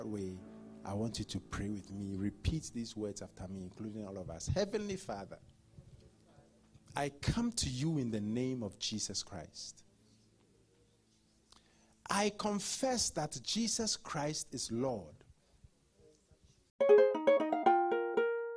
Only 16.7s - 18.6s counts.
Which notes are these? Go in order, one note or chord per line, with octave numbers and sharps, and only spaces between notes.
C#5
G#4
C5
D#4
C#5
D#4 D#5
F5
F4 G5
A#4
A#4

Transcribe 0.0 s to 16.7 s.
way, I want you to pray with me. Repeat these words after me, including all of us. Heavenly Father, I come to you in the name of Jesus Christ. I confess that Jesus Christ is Lord.